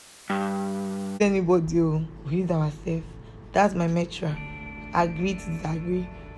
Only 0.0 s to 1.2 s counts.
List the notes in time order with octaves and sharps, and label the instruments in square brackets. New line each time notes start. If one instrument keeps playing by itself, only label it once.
[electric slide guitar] G2